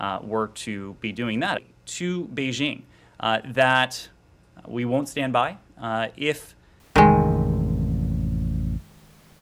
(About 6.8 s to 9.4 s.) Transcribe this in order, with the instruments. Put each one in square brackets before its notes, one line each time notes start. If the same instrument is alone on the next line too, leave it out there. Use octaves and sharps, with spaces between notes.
[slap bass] A1 F2 C3 [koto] D#3 G#3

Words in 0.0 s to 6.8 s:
were to be doing that. To Beijing, that we won't stand by uh, if